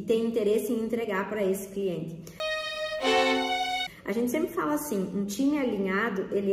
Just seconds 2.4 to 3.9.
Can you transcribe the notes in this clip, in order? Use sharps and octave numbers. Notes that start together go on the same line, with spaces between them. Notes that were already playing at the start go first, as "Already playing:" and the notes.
Already playing: D#5
C4 F#4 A4 F#5